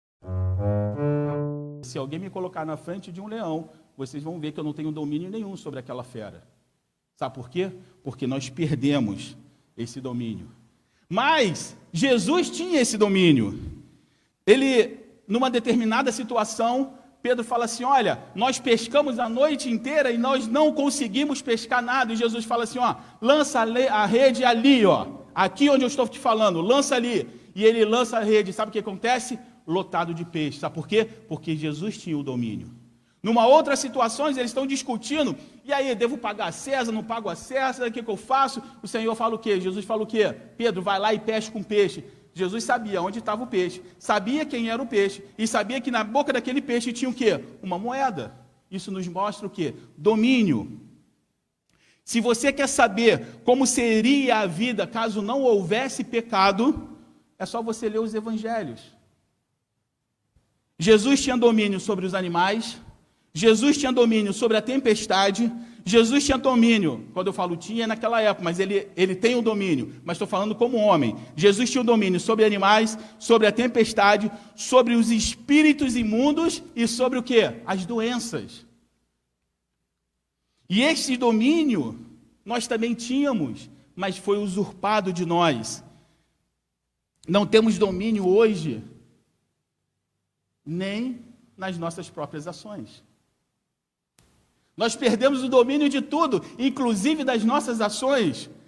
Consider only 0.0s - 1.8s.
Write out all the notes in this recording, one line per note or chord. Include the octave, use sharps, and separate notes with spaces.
F#2
G#2
D3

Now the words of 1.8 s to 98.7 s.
Se alguém me colocar na frente de um leão, vocês vão ver que eu não tenho domínio nenhum sobre aquela fera. Sabe por quê? Porque nós perdemos esse domínio. Mas Jesus tinha esse domínio. Ele, numa determinada situação, Pedro fala assim: Olha, nós pescamos a noite inteira e nós não conseguimos pescar nada. E Jesus fala assim: Ó, lança a rede ali, ó, aqui onde eu estou te falando, lança ali. E ele lança a rede. Sabe o que acontece? Lotado de peixe. Sabe por quê? Porque Jesus tinha o domínio. Numa outra situação, eles estão discutindo, e aí, devo pagar a César, não pago a César, o que, que eu faço? O Senhor fala o quê? Jesus fala o quê? Pedro, vai lá e pesca com peixe. Jesus sabia onde estava o peixe, sabia quem era o peixe e sabia que na boca daquele peixe tinha o quê? Uma moeda. Isso nos mostra o quê? Domínio. Se você quer saber como seria a vida caso não houvesse pecado, é só você ler os evangelhos. Jesus tinha domínio sobre os animais, Jesus tinha domínio sobre a tempestade, Jesus tinha domínio, quando eu falo tinha é naquela época, mas ele, ele tem o domínio, mas estou falando como homem. Jesus tinha o domínio sobre animais, sobre a tempestade, sobre os espíritos imundos e sobre o que? As doenças. E este domínio nós também tínhamos, mas foi usurpado de nós. Não temos domínio hoje, nem nas nossas próprias ações. Nós perdemos o domínio de tudo, inclusive das nossas ações.